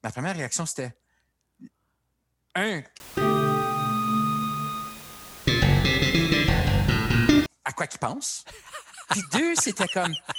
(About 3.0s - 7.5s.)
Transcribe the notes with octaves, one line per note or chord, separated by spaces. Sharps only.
B2 D3 A3 G4 D#6
A#2
F#1
C3
C3
E3
D3
E1
G1
A2
A#2
D4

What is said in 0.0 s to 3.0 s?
ma première réaction, c'était un,